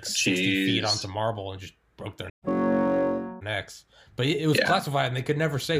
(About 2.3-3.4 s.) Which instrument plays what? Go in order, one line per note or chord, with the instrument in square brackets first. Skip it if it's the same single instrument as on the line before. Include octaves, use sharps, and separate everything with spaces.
[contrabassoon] F#1 [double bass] F#3 A#3 [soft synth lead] C#5